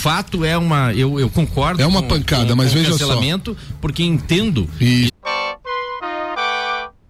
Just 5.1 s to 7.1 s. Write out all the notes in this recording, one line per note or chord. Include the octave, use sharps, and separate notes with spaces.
G3 B3 C5 D5 A5 C#6
B4 C6
D#4 F4 D#5
A3 B4 F#5 G5 D6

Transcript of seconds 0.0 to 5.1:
fato é uma, eu, eu concordo. É uma com- pancada, com- mas com o veja só. cancelamento, porque entendo Isso.